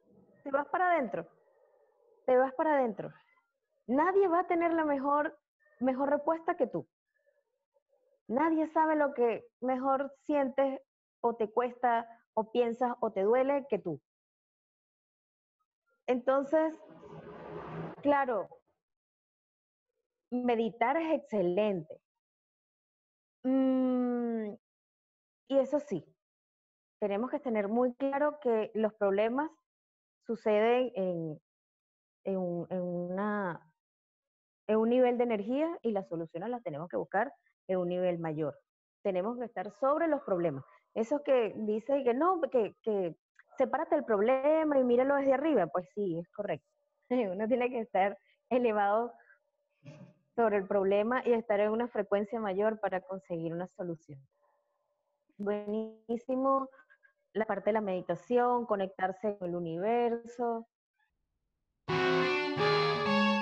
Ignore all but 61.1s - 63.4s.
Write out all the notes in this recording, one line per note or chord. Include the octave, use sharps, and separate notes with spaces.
E3 C4 F#4
D4
D#2 G#4 D5
G#3 C#5 A5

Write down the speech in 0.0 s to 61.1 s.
te vas para adentro, te vas para adentro. Nadie va a tener la mejor, mejor respuesta que tú. Nadie sabe lo que mejor sientes o te cuesta o piensas o te duele que tú. Entonces, claro, meditar es excelente. Mm, y eso sí, tenemos que tener muy claro que los problemas suceden en, en, una, en un nivel de energía y las soluciones las tenemos que buscar en un nivel mayor. Tenemos que estar sobre los problemas. Eso que dice que no, que, que sepárate el problema y míralo desde arriba, pues sí, es correcto. Uno tiene que estar elevado sobre el problema y estar en una frecuencia mayor para conseguir una solución. Buenísimo la parte de la meditación, conectarse con el universo